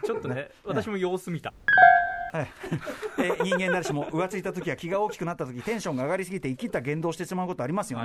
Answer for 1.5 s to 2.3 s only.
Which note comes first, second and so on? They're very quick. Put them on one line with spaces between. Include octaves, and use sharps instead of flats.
G#6 G6 F#5 F5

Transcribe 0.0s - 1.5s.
ちょっとね、私も様子見た。